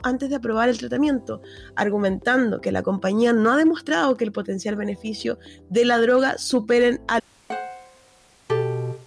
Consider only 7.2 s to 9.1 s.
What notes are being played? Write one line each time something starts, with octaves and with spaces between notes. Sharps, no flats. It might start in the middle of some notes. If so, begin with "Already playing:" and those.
C5 F#5
B2 G4 A4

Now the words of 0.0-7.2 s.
antes de aprobar el tratamiento, argumentando que la compañía no ha demostrado que el potencial beneficio de la droga superen a